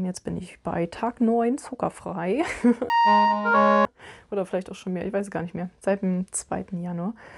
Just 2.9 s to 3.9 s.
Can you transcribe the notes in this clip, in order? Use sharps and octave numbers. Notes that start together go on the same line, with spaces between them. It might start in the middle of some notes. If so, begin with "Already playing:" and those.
Already playing: A#5
G#3
G#3
A#4
G#3 C#5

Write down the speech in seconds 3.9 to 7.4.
Oder vielleicht auch schon mehr, ich weiß gar nicht mehr. Seit dem 2. Januar.